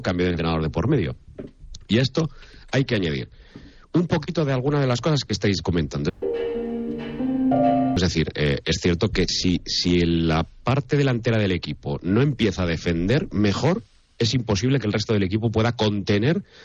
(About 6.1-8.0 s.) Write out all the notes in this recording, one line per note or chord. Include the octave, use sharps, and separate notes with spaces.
D4 G4 A#4
A#3
D3
C4
C3 D5 F5